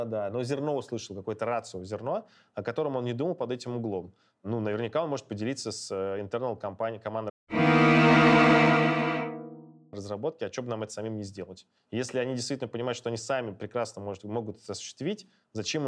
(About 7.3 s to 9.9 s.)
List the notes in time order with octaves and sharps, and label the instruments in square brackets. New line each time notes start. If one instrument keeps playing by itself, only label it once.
[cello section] D#3 A#3 B3 E4